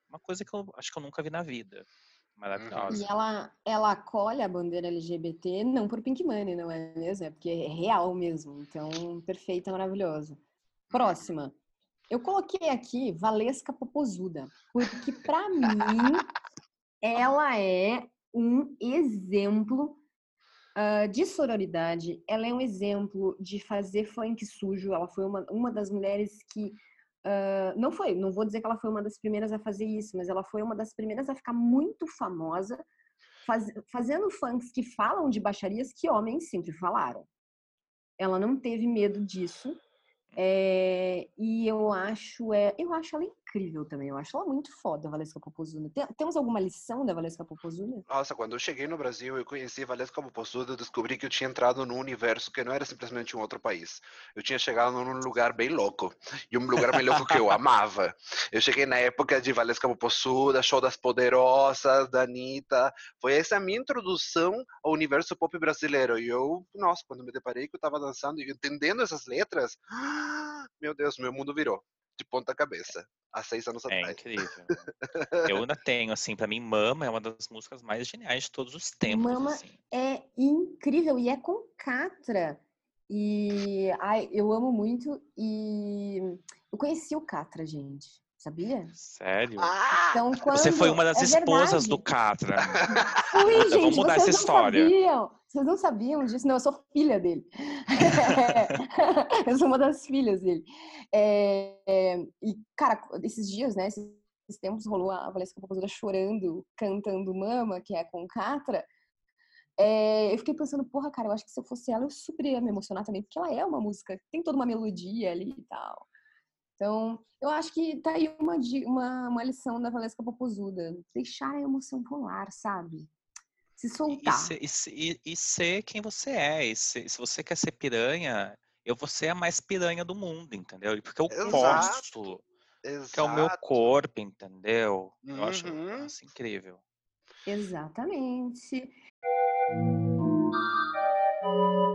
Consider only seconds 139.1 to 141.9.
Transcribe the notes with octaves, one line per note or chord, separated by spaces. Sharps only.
B4 F5 G5
A2 E3 A#3
A3 D#4 F4
D6 D#6 F6 G6
D5 D#5 G5
F#3 G#4 D5 B5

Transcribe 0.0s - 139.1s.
uma coisa que eu acho que eu nunca vi na vida. Uhum. Maravilhosa. E ela, ela acolhe a bandeira LGBT não por Pink Money, não é mesmo? É porque é real mesmo. Então, perfeita, maravilhosa. Próxima. Eu coloquei aqui Valesca Popozuda, porque para mim ela é um exemplo uh, de sororidade, ela é um exemplo de fazer funk sujo. Ela foi uma, uma das mulheres que Uh, não foi, não vou dizer que ela foi uma das primeiras a fazer isso, mas ela foi uma das primeiras a ficar muito famosa, faz, fazendo funks que falam de baixarias que homens sempre falaram. Ela não teve medo disso. É, e eu acho, é, eu acho ela incrível também. Eu acho ela muito foda, a Valesca Popozuda. Tem, temos alguma lição da Valesca Popozuda? Nossa, quando eu cheguei no Brasil, eu conheci Valesca Popozuda, eu descobri que eu tinha entrado num universo que não era simplesmente um outro país. Eu tinha chegado num lugar bem louco. E um lugar bem louco que eu amava. Eu cheguei na época de Valesca Popozuda, Show das Poderosas, da Anitta. Foi essa a minha introdução ao universo pop brasileiro. E eu, nossa, quando me deparei que eu tava dançando e entendendo essas letras, meu Deus, meu mundo virou de ponta cabeça há seis anos é atrás. É incrível. Eu ainda tenho, assim, para mim, Mama é uma das músicas mais geniais de todos os tempos. Mama assim. é incrível e é com Catra. E ai, eu amo muito. E eu conheci o Catra, gente. Sabia? Sério? Ah! Então, quando... Você foi uma das é esposas verdade. do Catra. Fui, gente. Vamos mudar essa história. Sabiam. Vocês não sabiam disso? Não, eu sou filha dele. eu sou uma das filhas dele. É, é, e, cara, esses dias, né? Esses tempos rolou a Valesca Popozuda chorando, cantando Mama, que é com Catra. É, eu fiquei pensando, porra, cara, eu acho que se eu fosse ela, eu super ia me emocionar também, porque ela é uma música, tem toda uma melodia ali e tal. Então, eu acho que tá aí uma, uma, uma lição da Valesca Popozuda. Deixar a emoção rolar, sabe? Se soltar. E, ser, e, e ser quem você é. E se você quer ser piranha, eu vou ser a mais piranha do mundo, entendeu? Porque eu Exato. gosto. Exato. Que é o meu corpo, entendeu? Eu uhum. acho, acho incrível. Exatamente.